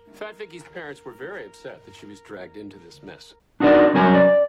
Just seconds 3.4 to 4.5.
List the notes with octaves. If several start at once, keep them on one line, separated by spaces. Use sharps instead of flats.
D4 D#4 F#4 A#4 D5
C2 F#3 C#4 A#4 G#5
D5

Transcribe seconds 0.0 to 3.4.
Fat Vicky's parents were very upset that she was dragged into this mess.